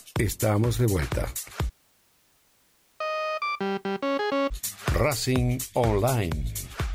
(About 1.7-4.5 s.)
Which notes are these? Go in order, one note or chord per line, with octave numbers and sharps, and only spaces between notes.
D#5
D6
G3
G3
C#4
G#4
C#4